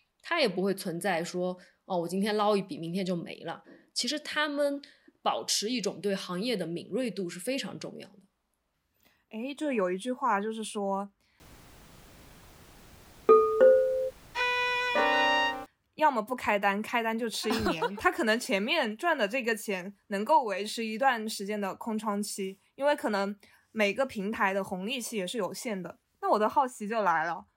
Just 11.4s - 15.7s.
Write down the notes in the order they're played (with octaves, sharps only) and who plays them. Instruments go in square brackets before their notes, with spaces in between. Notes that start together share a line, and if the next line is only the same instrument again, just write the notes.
[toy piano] A4
C5
[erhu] B4
[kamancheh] C4 D4 [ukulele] A#4 C#5 D5 [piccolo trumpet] A#5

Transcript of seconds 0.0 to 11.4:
他也不会存在说哦，我今天捞一笔，明天就没了。其实他们保持一种对行业的敏锐度是非常重要的。哎，就有一句话就是说，